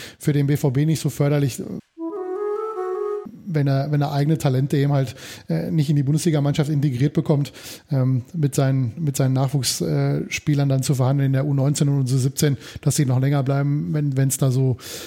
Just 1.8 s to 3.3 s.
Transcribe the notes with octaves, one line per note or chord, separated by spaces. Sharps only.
E4
G#4
F#4
G#4
A4
F#4
G#4